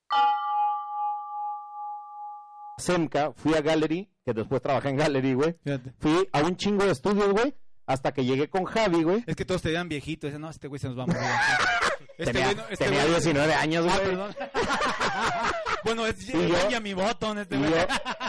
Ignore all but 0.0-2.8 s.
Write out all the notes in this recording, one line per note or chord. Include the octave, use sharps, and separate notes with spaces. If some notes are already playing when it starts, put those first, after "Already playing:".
G#5 D6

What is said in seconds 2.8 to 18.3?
Semca, fui a Gallery, que después trabajé en Gallery, güey. Fui a un chingo de estudios, güey, hasta que llegué con Javi, güey. Es que todos te vean viejito. Dicen, no, este güey se nos va a morir. Este tenía güey no- este tenía güey- 19 años, Ah, güey. perdón. bueno, es Y yo- ya mi botón este Y güey.